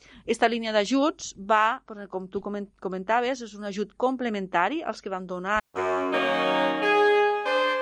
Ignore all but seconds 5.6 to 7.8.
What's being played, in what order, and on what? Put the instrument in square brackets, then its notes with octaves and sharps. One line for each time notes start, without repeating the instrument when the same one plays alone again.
[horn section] F#2
D#3 F#3 A#3 C#4 D#4
G#4
D4 C5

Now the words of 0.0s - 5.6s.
Esta línia d'ajuts va, com tu comentaves, és un ajut complementari als que van donar